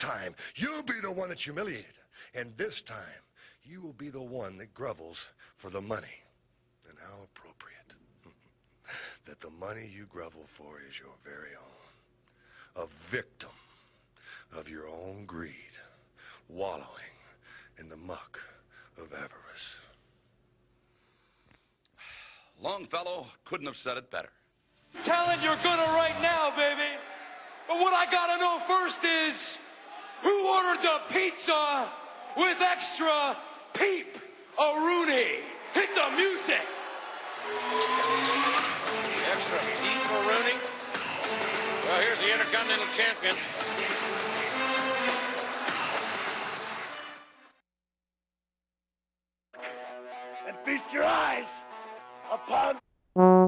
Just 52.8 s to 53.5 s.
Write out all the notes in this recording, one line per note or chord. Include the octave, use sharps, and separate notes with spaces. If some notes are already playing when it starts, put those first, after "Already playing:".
F#3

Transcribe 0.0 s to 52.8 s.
time, you'll be the one that's humiliated. And this time, you will be the one that grovels for the money. And how appropriate that the money you grovel for is your very own. A victim of your own greed, wallowing in the muck of avarice. Longfellow couldn't have said it better. Talent you're gonna right now, baby. But what I gotta know first is who ordered the pizza with extra peep a Rooney? Hit the music. Extra Pete Rooney. Well, here's the Intercontinental Champion. and feast your eyes upon